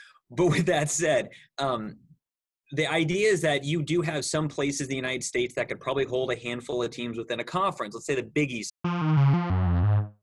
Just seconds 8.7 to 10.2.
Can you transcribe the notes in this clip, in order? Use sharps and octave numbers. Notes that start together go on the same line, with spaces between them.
F3
D#3
C#3
F3
F#2
F2
G#2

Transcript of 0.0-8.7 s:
But with that said, um, the idea is that you do have some places in the United States that could probably hold a handful of teams within a conference. Let's say the Big East.